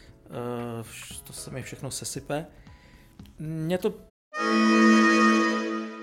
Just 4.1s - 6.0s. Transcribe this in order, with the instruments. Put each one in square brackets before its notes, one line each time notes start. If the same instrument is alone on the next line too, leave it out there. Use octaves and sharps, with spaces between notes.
[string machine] A3 E4 B4 [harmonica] C#4 D#5